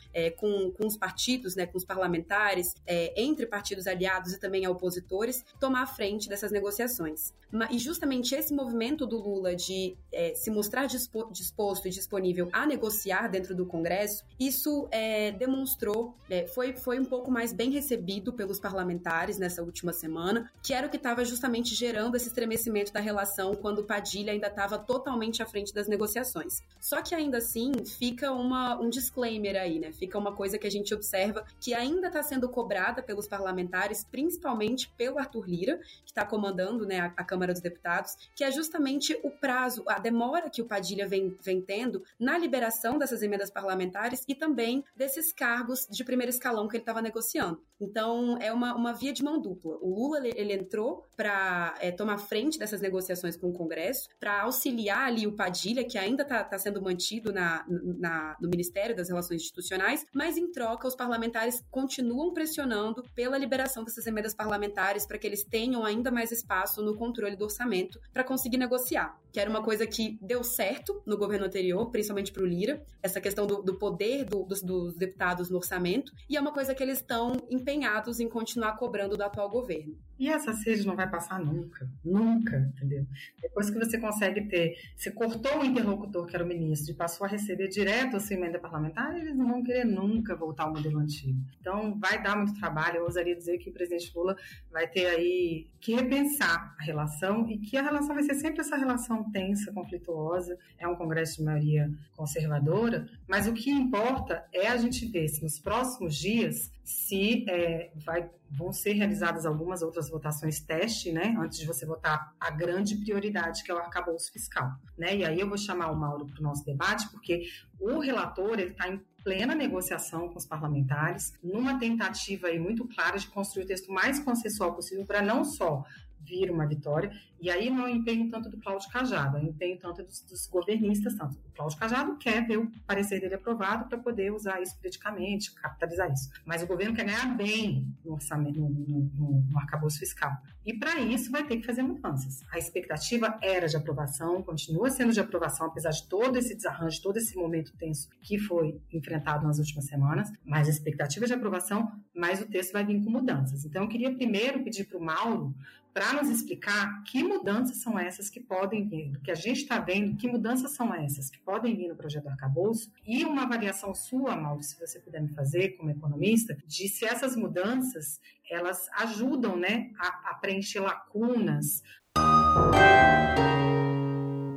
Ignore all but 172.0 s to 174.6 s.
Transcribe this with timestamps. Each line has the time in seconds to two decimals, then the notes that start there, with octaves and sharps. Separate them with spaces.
172.16 D#2 D#6
172.56 G1 E2 B2
172.73 D4 F#4 G4 C5 E5 G5
173.00 D#2
173.37 C#3 A#4